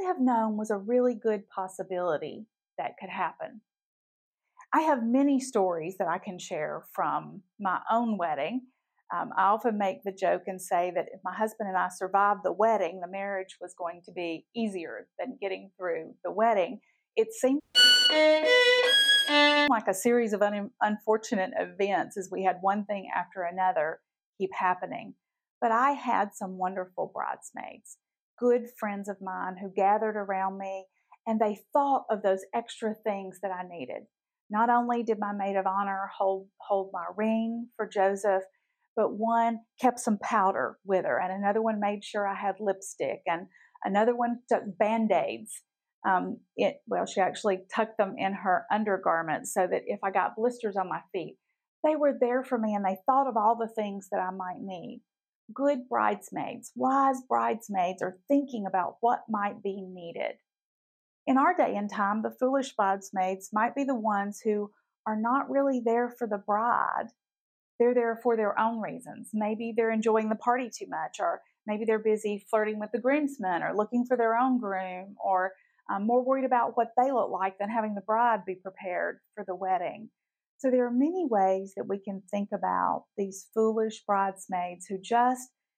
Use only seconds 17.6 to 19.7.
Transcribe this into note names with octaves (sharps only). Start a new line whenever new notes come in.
F#6
D#4
B4
G#6
D4